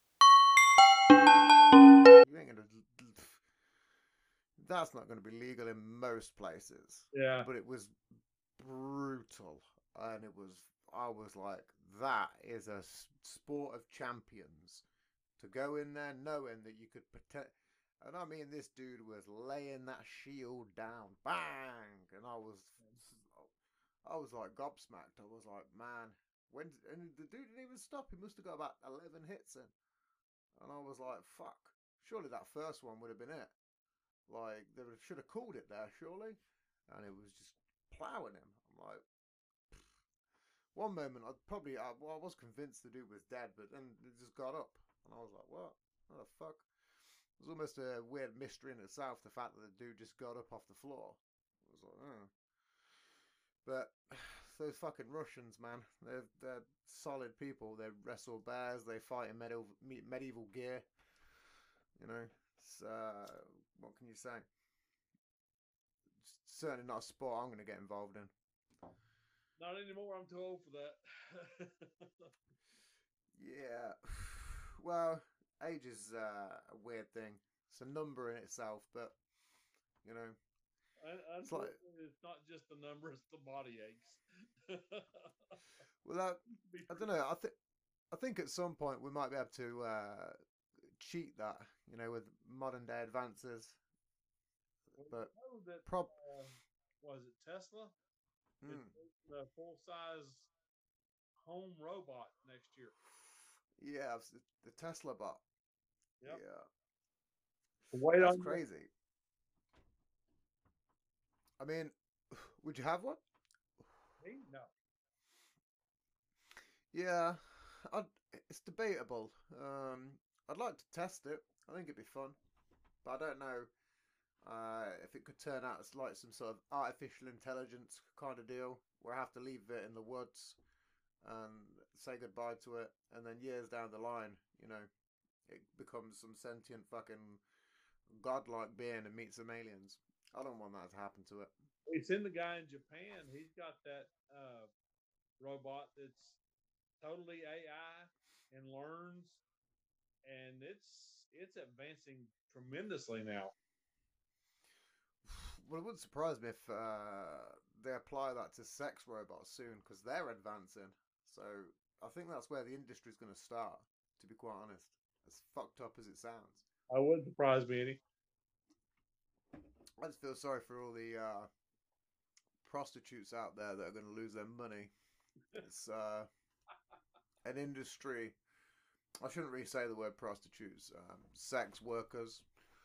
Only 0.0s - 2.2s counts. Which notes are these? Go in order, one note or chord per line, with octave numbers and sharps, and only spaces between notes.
C#6
C7
G5
D4
A5
A5
C#4
B4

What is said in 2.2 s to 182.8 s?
You ain't gonna. That's not going to be legal in most places yeah, but it was brutal and it was i was like that is a sport of champions. To go in there knowing that you could protect and i mean this dude was laying that shield down bang! And i was i was like gobsmacked. I was like man when and the dude didn't even stop. He must have got about 11 hits in. And i was like fuck. Surely that first one would have been it. Like they should have called it there surely. And it was just plowing him. I'm like, one moment I probably I, well, I was convinced the dude was dead, but then it just got up, and I was like, what? What the fuck? It was almost a weird mystery in itself. The fact that the dude just got up off the floor. I was like, oh. But those fucking Russians, man, they're they're solid people. They wrestle bears. They fight in medieval medieval gear. You know, uh, what can you say? Certainly not a sport I'm going to get involved in. Not anymore. I'm too old for that. Yeah. Well, age is uh, a weird thing. It's a number in itself, but you know, It's like- it's not just the number; it's the body aches. well, that, I don't know. I think I think at some point we might be able to uh, cheat that, you know, with modern day advances. pretty- but I know that Prob, uh, was it Tesla? Is mm, making The full size home robot next year. yeah, the Tesla bot. Yep. Yeah, Wait that's on crazy. I mean, would you have one? me? No. Yeah, I'd, it's debatable. Um, I'd like to test it. I think it'd be fun, but I don't know uh, if it could turn out it's like some sort of artificial intelligence kind of deal where I have to leave it in the woods and say goodbye to it, and then years down the line, you know, it becomes some sentient fucking godlike being and meets some aliens. I don't want that to happen to it. It's in the guy in Japan. He's got that uh, robot that's totally AI and learns, and it's it's advancing tremendously now. Well, it wouldn't surprise me if uh, they apply that to sex robots soon because they're advancing. So I think that's where the industry's going to start. To be quite honest, as fucked up as it sounds. I wouldn't surprise me any. I just feel sorry for all the uh, prostitutes out there that are going to lose their money. It's uh, an industry. I shouldn't really say the word prostitutes. Um, sex workers.